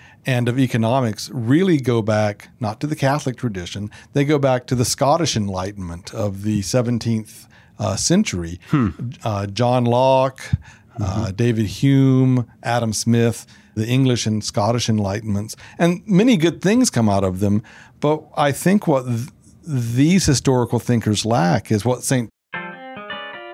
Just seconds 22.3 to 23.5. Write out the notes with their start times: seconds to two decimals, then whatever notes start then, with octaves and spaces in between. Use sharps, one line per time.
22.54 F3 G3 F4 A4 C5
22.73 C4
22.97 G#3
23.10 G#3 C#4 B4 D5
23.33 F4 D5 B5